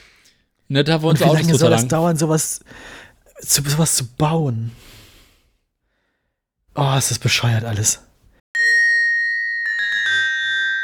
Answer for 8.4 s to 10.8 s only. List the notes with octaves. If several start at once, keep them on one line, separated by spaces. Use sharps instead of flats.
A#6
B6
A#6
A6
G#6
G#6
G6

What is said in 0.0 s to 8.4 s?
Ne, da wollen Und sie wie Autos lange soll das lang. dauern, sowas zu, sowas zu bauen? Oh, ist das bescheuert alles.